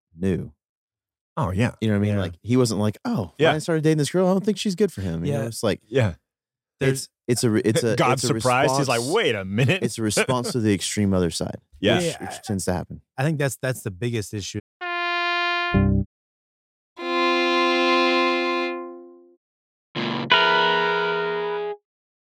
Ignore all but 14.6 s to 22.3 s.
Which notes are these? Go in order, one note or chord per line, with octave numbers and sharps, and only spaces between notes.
F4
C2 G2 G3
C4 F4
C#2 A#2
G#4 A#4 B4 E5